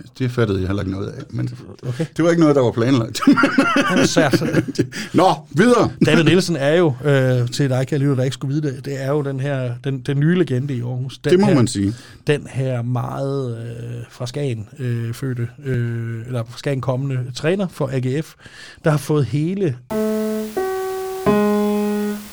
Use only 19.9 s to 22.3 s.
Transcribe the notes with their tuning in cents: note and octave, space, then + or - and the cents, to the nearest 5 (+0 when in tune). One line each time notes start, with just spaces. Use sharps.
A3 -30
F#4 +40
G#3 +0